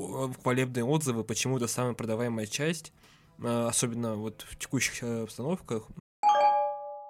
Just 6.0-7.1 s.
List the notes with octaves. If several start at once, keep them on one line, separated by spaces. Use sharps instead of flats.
G#5
D6
D5
G#5